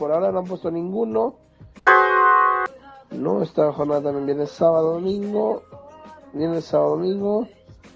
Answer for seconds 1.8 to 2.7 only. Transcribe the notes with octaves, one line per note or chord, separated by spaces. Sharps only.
F#4 G#4 B4 C5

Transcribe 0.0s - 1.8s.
Por ahora no han puesto ninguno.